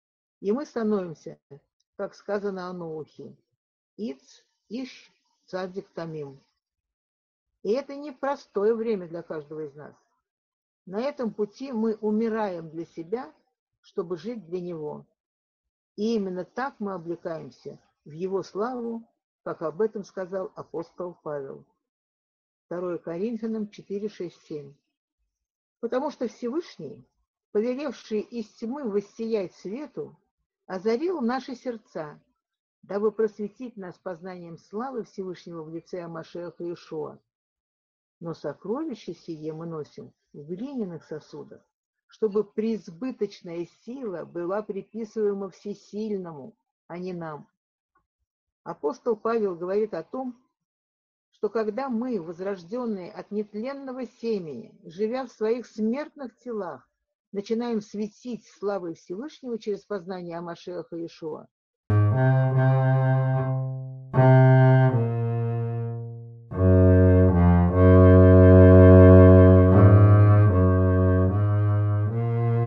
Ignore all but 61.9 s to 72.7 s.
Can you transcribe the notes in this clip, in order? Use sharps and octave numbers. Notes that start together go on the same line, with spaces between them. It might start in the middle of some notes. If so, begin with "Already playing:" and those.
Already playing: G#2
C3
C3
C3
A#2
F#2
F2
F#2
G#2
F#2
G#2
A#2